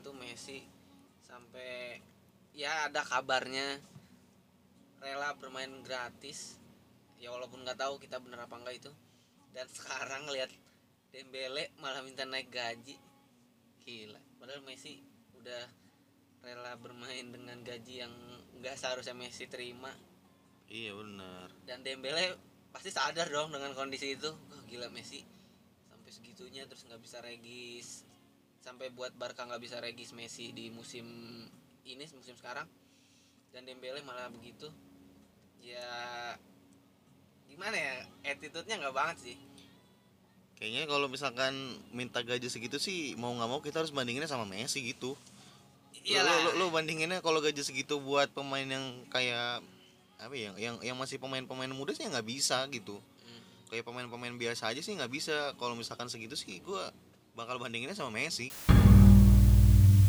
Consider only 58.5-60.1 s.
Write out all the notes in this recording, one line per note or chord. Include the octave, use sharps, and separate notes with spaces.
A#1 G2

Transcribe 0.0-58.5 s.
tuh Messi sampai ya ada kabarnya rela bermain gratis. Ya walaupun nggak tahu kita bener apa enggak itu. Dan sekarang lihat Dembele malah minta naik gaji. Gila padahal Messi udah rela bermain dengan gaji yang nggak seharusnya Messi terima. Iya benar. dan Dembele pasti sadar dong dengan kondisi itu. Wah gila Messi sampai segitunya terus nggak bisa regis. Sampai buat Barca nggak bisa regis Messi di musim ini musim sekarang. Dan Dembele malah begitu. Ya gimana ya attitude-nya nggak banget sih. Kayaknya kalau misalkan minta gaji segitu sih mau nggak mau kita harus bandinginnya sama Messi gitu. Iyalah. Lo, lo, lo bandinginnya kalau gaji segitu buat pemain yang kayak apa ya, yang yang masih pemain-pemain muda sih nggak bisa gitu. Kayak pemain-pemain biasa aja sih nggak bisa. Kalau misalkan segitu sih gua bakal bandinginnya sama Messi